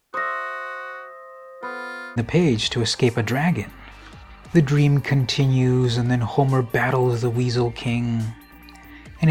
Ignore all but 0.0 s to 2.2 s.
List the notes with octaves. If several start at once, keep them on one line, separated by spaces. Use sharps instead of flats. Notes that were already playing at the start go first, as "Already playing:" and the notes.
F#4 C5 E5 D#6 A#6
B3 F4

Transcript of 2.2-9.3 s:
the page to escape a dragon. The dream continues and then Homer battles the Weasel King. And